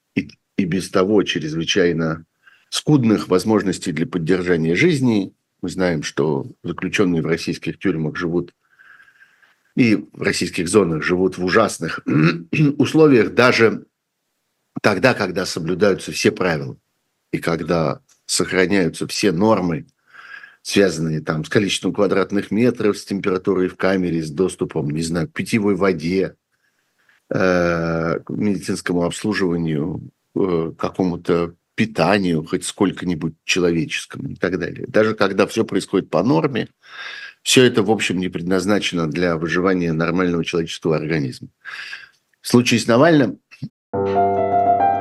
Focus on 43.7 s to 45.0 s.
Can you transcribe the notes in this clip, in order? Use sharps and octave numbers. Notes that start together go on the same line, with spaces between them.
G2 G3
F5
E5
F5
F5
G5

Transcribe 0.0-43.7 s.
и, и без того чрезвычайно скудных возможностей для поддержания жизни. Мы знаем, что заключенные в российских тюрьмах живут и в российских зонах живут в ужасных условиях даже тогда, когда соблюдаются все правила и когда сохраняются все нормы, связанные там с количеством квадратных метров, с температурой в камере, с доступом, не знаю, к питьевой воде, э, к медицинскому обслуживанию, э, какому-то питанию, хоть сколько-нибудь человеческому и так далее. Даже когда все происходит по норме, все это, в общем, не предназначено для выживания нормального человеческого организма. В случае с Навальным